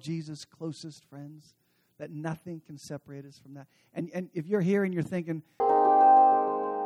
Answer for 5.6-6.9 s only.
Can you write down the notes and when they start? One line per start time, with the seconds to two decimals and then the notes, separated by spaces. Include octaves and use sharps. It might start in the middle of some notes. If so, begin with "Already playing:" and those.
Already playing: A#3 C4 G#4 A#4 C5
5.69 D#4
5.85 G4
6.01 C5
6.17 C5
6.32 G#3
6.47 G#3
6.63 C4